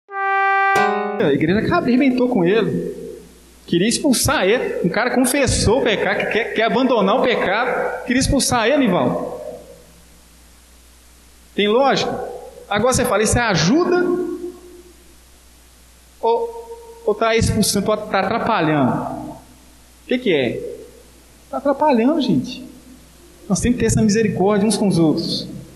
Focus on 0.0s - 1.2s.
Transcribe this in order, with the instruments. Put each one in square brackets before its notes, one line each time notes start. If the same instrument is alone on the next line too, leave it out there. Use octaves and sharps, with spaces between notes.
[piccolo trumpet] G4
[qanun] G3 G#3 F#5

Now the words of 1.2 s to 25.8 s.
a igreja arrebentou com ele. Queria expulsar ele. Um cara confessou o pecado, quer, quer abandonar o pecado, queria expulsar ele, Ival. Tem lógica? Agora você fala, isso é ajuda? Ou está expulsando, está atrapalhando? O que, que é? Está atrapalhando, gente. Nós temos que ter essa misericórdia uns com os outros.